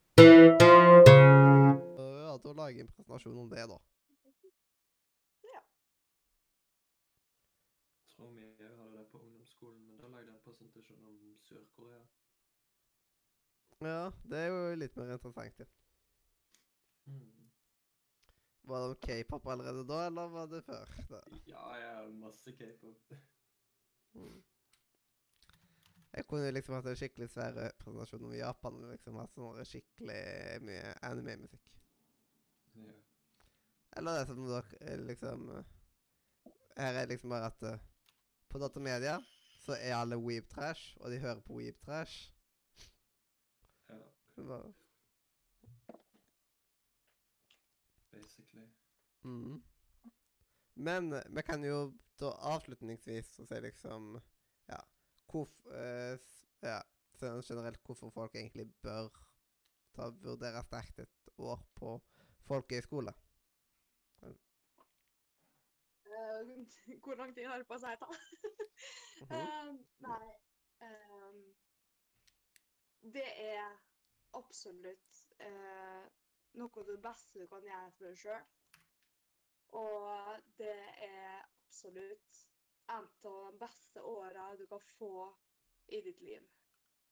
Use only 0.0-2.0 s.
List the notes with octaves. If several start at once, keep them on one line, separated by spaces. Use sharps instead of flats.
E3
F3
C#3